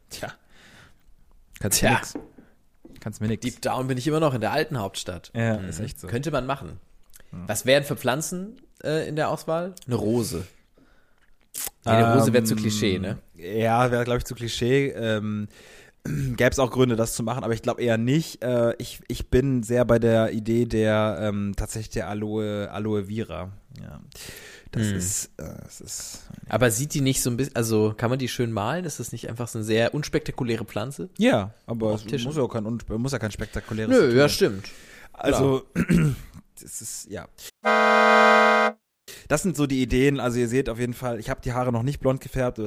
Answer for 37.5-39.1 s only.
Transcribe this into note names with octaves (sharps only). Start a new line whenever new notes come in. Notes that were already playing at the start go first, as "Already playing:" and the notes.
A3 B4 D#5 F5 G5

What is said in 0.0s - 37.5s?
Tja, kannst mir Tja. nix. Kannst mir nix. Deep down bin ich immer noch in der alten Hauptstadt. ja, ist echt so. Könnte man machen. Was wären für Pflanzen äh, in der Auswahl? Eine Rose. Nee, eine Rose wäre zu Ähm, Klischee, ne? Ja, wäre, glaube ich, zu Klischee. Ähm, Gäbe es auch Gründe, das zu machen, aber ich glaube eher nicht. Äh, ich, ich bin sehr bei der Idee der ähm, tatsächlich der Aloe, Aloe Vera. Ja. Das Hm. ist, äh, das ist. Aber sieht die nicht so ein bisschen, also kann man die schön malen? Ist das nicht einfach so eine sehr unspektakuläre Pflanze? Ja, aber es muss ja, kein, muss ja kein spektakuläres Nö, tun. ja, stimmt. Also, das ist, ja.